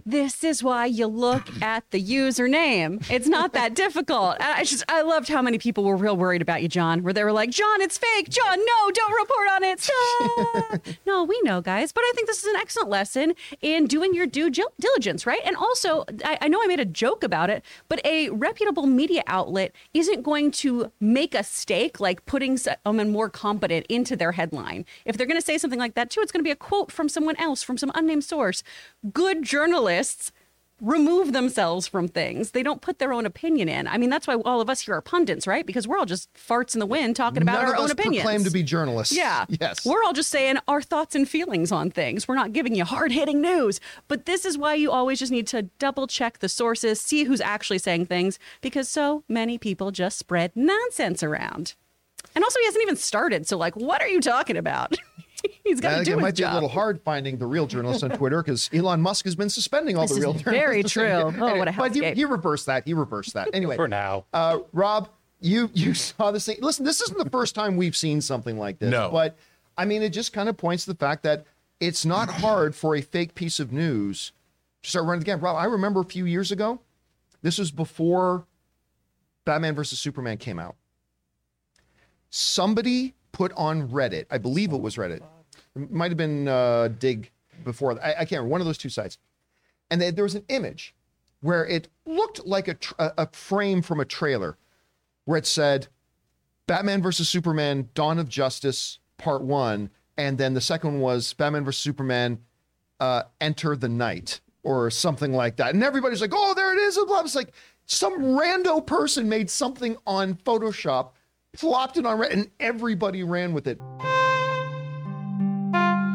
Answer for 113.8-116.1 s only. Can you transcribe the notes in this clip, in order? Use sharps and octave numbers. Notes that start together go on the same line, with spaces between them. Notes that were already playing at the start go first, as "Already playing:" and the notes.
Already playing: C3
D3 C5
G3
G3
F4